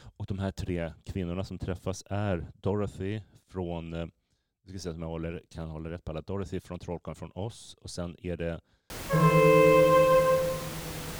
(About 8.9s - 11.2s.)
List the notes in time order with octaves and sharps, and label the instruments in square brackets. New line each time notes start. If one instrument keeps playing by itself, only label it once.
[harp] D#3 E3 A4 [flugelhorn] C5